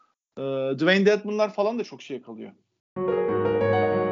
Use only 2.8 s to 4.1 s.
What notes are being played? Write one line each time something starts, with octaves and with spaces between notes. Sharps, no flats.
F#3 F#4
A#4
G#4
G#2 F#4
A#4
G#2 C#5
F#5
D#5
F#3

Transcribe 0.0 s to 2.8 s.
e, Dwayne Dedman'lar falan da çok şey kalıyor.